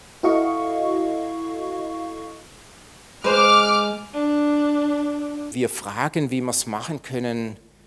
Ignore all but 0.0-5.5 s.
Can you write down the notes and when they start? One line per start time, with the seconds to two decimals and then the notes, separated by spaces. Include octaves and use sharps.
0.23 E4 F#4 A4 D#5 F5 C#6
3.24 G#3 B4 C5 D6 F6
4.13 D4